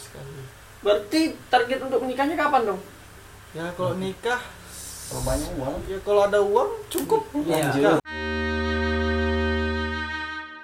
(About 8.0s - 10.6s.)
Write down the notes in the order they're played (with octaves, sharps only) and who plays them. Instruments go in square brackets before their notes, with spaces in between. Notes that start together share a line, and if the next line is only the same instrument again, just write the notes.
[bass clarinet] D#2 [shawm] D#4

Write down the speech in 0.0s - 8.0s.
sekali. Berarti target untuk menikahnya kapan dong? Ya kalau nikah Kalau banyak uang, ya kalau ada uang cukup. Iya. lanjut.